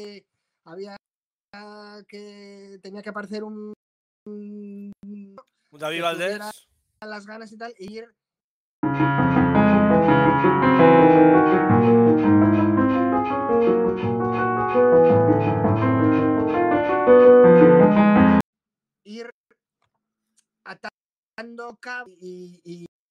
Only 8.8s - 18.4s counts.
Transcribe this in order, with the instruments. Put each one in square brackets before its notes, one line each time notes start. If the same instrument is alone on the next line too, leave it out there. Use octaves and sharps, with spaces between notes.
[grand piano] C#3
C#3
F2
F2
G#3
G#3
E3
C#3
C#3
F#3
C4
E3
D#3
D#3
F#4
F#3
A#2
A#3
D#3
G#2
E4
E4
C4
F4
G#4
C#4
A#3
F#3
F#3
A#2
F#4
F#4
G#4
B3
E3
A2
D3
F#2
A2
C4
D#3
D#3
A3
F4
D4
F#4
B3
B3
F3
D3
G#3
G#3
F2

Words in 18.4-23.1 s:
ir atando y, y,